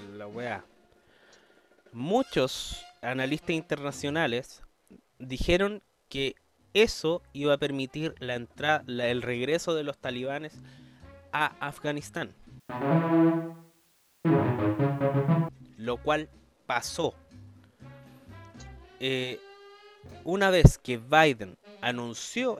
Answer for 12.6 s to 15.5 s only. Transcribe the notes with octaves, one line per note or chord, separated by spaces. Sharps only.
B2
C#3
E3
E3
C#3
G#2
B2
G#2
C#3
C#3
C#3
E3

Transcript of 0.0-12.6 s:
la weá. Muchos analistas internacionales dijeron que eso iba a permitir la entrada, el regreso de los talibanes a Afganistán,